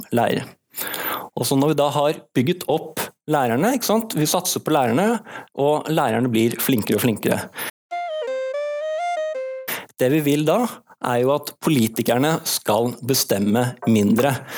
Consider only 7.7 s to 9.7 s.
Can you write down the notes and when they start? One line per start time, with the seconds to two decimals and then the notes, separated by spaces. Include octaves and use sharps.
7.92 F5
8.09 D#5
8.23 A#4
8.27 C5
8.54 D5
8.81 D#5
8.99 F5
9.16 D#5
9.34 C5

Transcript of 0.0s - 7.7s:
lærere. Og så Når vi da har bygget opp lærerne, ikke sant? vi satser på lærerne, og lærerne blir flinkere og flinkere.